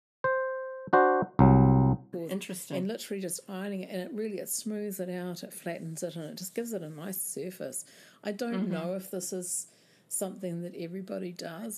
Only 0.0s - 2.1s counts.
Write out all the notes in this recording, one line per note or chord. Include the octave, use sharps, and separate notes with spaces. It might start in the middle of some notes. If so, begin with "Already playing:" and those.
C5
D4 F#4 C5
C2 F#3